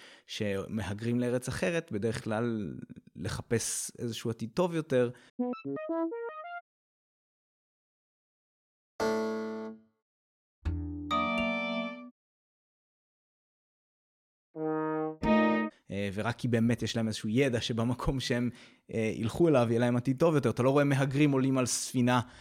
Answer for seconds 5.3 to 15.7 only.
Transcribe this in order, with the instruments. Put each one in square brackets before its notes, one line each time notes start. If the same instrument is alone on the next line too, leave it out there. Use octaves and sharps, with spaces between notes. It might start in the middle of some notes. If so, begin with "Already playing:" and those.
[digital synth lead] B3
E6
C#3
D#5
E4
A#4
D#5
F5
[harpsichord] A2 D4
[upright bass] E2 D4
[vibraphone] F#3 A#3 E5 [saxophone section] A4 D5 [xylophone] D#6
[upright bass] B3 [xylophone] F7
[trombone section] D#3
[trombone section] A#2 [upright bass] A3 [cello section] D#4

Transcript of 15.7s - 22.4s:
אה, ורק כי באמת יש להם איזשהו ידע שבמקום שהם אה, ילכו אליו יהיה להם עתיד טוב יותר. אתה לא רואה מהגרים עולים על ספינה